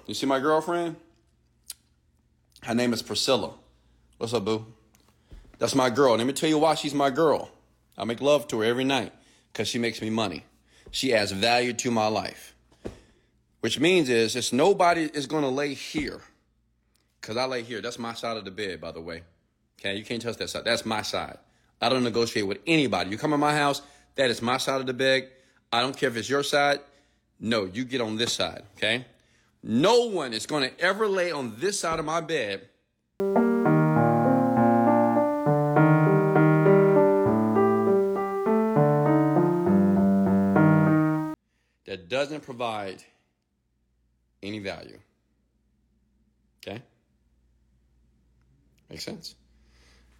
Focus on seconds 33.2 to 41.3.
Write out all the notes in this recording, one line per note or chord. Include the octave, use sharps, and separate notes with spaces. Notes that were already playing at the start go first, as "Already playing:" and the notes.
Already playing: G3
A#3
D#3
A#2
C4
A#2
D4
D4
D3
D#3
G3
D#3
G3
D4
A2
G4
G3
G4
A3
D3
D#4
F3
G2
G2
G2
D#3
D#4